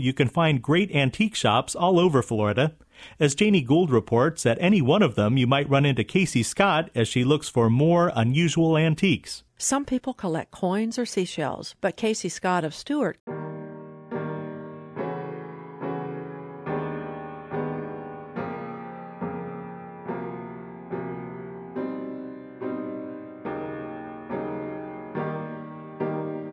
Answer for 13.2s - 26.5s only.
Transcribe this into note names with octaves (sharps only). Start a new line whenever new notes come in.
D#3 G3 A#3
D#3 G3 A#3
C#3 E3 A3 C#4 F#4
C#3 E3 A3 C#4 F#4
D#2 D#3 G#3 B3 D4
D#2 D#3 G#3 B3 D4
F2 C#3 F3 A#3
F2 C#3 F3 A#3
D2 C3 F3 A#3
D2 C3 F3 A#3
B2 G3 C4 D#4
B2 G3 C4 D#4
D#2 C#3 F#3 A#3 D#4
D#2 C#3 F#3 A#3 D#4
D#3 G3 A#3 D#4 G4
D#3 G3 A#3 D#4 G4